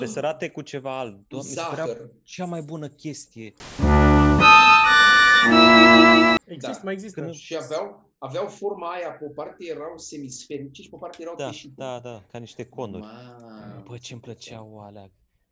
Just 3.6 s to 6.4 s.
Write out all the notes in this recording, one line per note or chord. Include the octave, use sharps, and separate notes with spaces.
D2 D4
A5 D#6 E6 G6
D6 F#6 A6 A#6
A#2 E4 E6